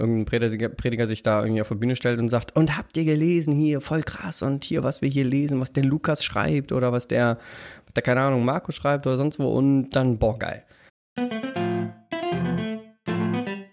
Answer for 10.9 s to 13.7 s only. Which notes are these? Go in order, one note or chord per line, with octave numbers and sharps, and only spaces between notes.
B3
A3
C4
A2 F3 F4
E4
F4
E2 C3 F3 G4
B3
A3
A2 F3 A3
A3
B3
G3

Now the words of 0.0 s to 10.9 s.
irgendein Prediger, Prediger sich da irgendwie auf die Bühne stellt und sagt, und habt ihr gelesen hier, voll krass und hier, was wir hier lesen, was der Lukas schreibt oder was der, der keine Ahnung, Markus schreibt oder sonst wo und dann, boah, geil.